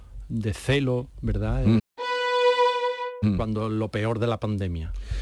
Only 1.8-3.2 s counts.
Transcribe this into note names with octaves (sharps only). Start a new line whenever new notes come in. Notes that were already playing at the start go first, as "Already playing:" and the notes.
B4